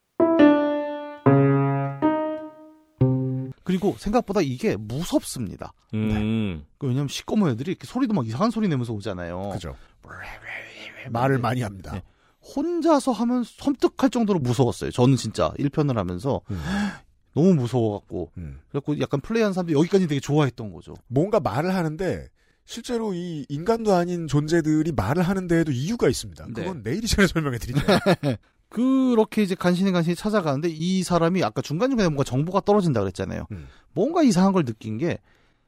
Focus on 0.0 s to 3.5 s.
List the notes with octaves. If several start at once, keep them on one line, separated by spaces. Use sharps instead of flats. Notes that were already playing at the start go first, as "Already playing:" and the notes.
E4
D4
C#3
D#4
C3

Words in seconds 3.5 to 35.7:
그리고 생각보다 이게 무섭습니다. 음. 그 왜냐면 시꺼먼 애들이 이렇게 소리도 막 이상한 소리 내면서 오잖아요. 그죠. 말을 많이 합니다. 네. 혼자서 하면 섬뜩할 정도로 무서웠어요. 저는 진짜 1편을 하면서 음. 너무 무서워갖고 음. 그래갖고 약간 플레이한 사람들이 여기까지 되게 좋아했던 거죠. 뭔가 말을 하는데 실제로 이 인간도 아닌 존재들이 말을 하는 데에도 이유가 있습니다. 네. 그건 내일 이 시간에 설명해 드리죠. 그렇게 이제 간신히 간신히 찾아가는데 이 사람이 아까 중간중간에 뭔가 정보가 떨어진다 그랬잖아요. 음. 뭔가 이상한 걸 느낀 게